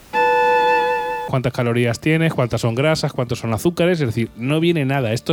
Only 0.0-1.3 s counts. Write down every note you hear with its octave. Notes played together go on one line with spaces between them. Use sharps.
B4 A5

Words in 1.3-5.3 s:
cuántas calorías tienes, cuántas son grasas, cuántos son azúcares, es decir, no viene nada, esto